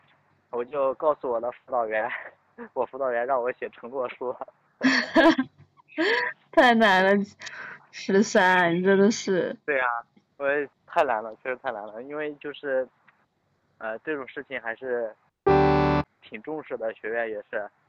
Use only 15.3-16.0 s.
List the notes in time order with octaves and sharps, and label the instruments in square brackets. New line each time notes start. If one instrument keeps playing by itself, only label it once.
[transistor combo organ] D2 D3 F#3 B3 D4 [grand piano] G4